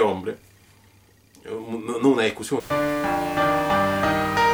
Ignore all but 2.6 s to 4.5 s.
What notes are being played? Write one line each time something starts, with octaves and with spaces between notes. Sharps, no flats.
D3 D4 D5
F2
D#3 D4 D5
G2 D4 D5
D#3 D#4 D#5
A#4 A#5